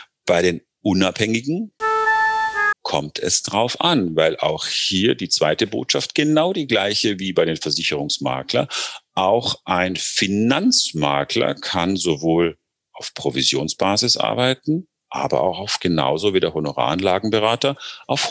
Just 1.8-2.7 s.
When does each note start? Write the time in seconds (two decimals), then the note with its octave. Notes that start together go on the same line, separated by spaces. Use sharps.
1.82 A4
2.06 A5
2.57 G#4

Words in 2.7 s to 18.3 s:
kommt es drauf an, weil auch hier die zweite Botschaft genau die gleiche wie bei den Versicherungsmakler. Auch ein Finanzmakler kann sowohl auf Provisionsbasis arbeiten, aber auch auf genauso wie der Honoraranlagenberater auf